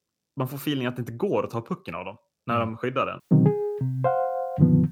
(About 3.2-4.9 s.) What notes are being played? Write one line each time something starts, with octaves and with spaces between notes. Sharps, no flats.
B2 D3 D#3 F#3 C4
G#4
C3
C5 F5 F#5
F#2 A#2 D3 D#3 F3 B3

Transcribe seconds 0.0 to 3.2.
man får feeling att det inte går att ta pucken av dem när mm. de skyddar den.